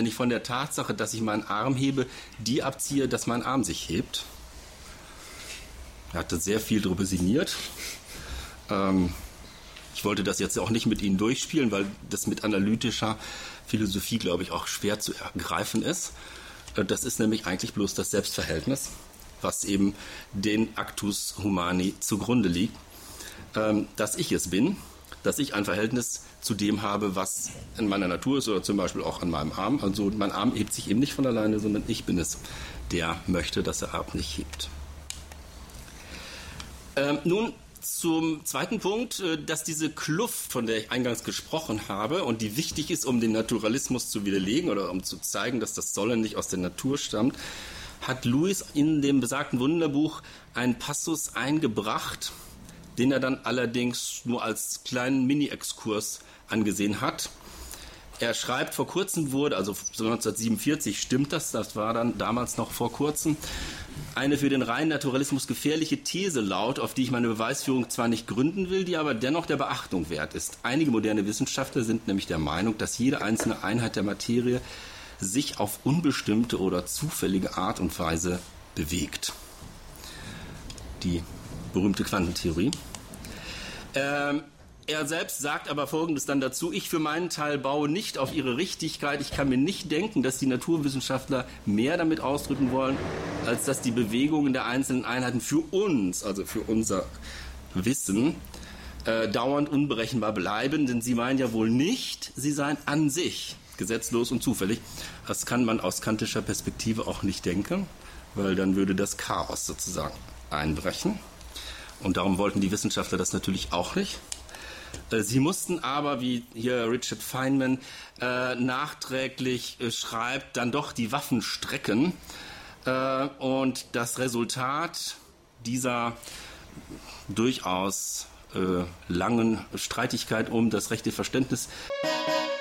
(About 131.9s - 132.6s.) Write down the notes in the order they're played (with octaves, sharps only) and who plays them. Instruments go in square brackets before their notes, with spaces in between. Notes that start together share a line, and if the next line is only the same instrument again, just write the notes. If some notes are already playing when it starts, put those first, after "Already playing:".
Already playing: [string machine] C#5
[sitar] B3 D#4
B3 D#4